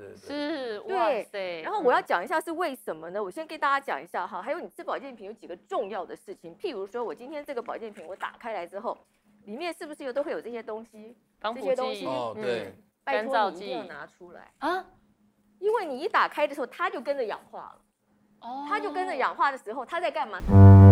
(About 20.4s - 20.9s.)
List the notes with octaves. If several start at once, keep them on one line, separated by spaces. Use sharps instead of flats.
G2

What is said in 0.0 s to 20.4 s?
是，哇塞。然后我要讲一下是为什么呢？我先给大家讲一下哈。还有你吃保健品有几个重要的事情，譬如说我今天这个保健品我打开来之后，里面是不是又都会有这些东西？这些东西，对，拜托你一定要拿出来啊。因为你一打开的时候，它就跟着氧化了。哦，它就跟着氧化的时候，它在干嘛？